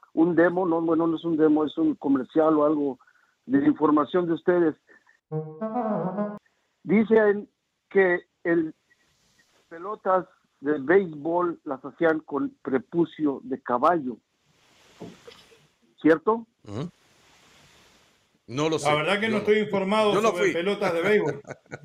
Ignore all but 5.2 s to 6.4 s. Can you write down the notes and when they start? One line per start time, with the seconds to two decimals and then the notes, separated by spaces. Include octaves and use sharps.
5.31 D#3
5.61 A3
5.74 B3
5.82 A3
5.89 G#3
5.96 E3
6.03 F#3
6.17 G#3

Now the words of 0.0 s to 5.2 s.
un demo, no, bueno, no es un demo, es un comercial o algo de información de ustedes.